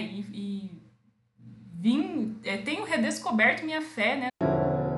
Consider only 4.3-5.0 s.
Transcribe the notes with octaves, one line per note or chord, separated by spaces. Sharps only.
E1 E2 D3 F3 C#4 E4